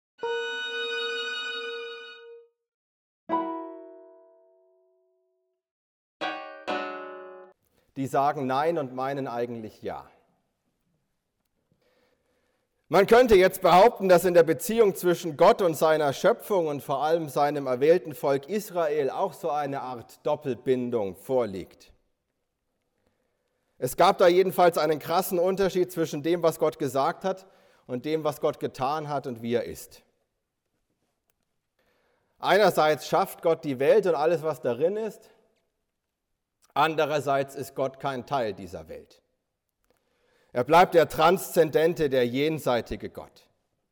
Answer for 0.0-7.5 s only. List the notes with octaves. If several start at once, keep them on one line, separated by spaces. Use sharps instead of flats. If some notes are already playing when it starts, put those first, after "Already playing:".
A#4 D#6 F#6
E4 F#4 A#4 B5
D#4 G4 C#5 F#5 G5
F#3 G#3 D4 F4 F#4